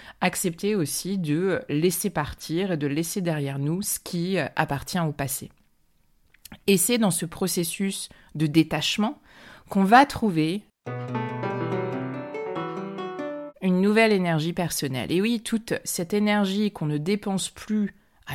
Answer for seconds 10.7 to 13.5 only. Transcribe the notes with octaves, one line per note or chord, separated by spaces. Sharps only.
B2 B3
B2
A3
B2
G3
B2
E3
F#3 G3
C3
D4
A4
F#3
E3 F#4
G3
F#4
D4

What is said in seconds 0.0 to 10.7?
accepter aussi de laisser partir et de laisser derrière nous ce qui appartient au passé. Et c'est dans ce processus de détachement qu'on va trouver